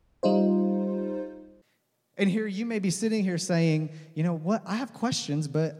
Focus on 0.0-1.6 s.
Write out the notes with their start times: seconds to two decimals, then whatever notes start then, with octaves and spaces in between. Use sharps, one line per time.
0.23 G3 D#4 F4 C5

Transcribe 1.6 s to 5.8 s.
And here you may be sitting here saying, you know what, I have questions, but